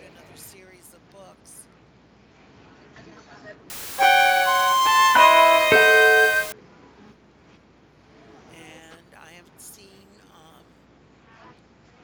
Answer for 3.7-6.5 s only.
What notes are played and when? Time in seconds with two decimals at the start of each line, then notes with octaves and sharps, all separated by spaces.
3.99 C#5 F#5 G5
4.46 C6
4.85 A5
5.15 E4 C5 D#5 B5 F#6
5.72 A4 F#5 G6